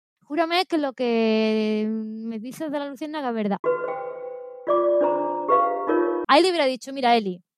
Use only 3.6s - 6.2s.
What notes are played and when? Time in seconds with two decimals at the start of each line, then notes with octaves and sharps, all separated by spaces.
3.64 F#4 B4
3.84 C5 G5
4.67 F4 D5 D6
5.01 D4 C5 A#5
5.48 G4 B4 F5
5.87 D#4 F4 A#4 C#5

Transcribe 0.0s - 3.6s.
júrame que lo que me dices de la luciérnaga es verdad.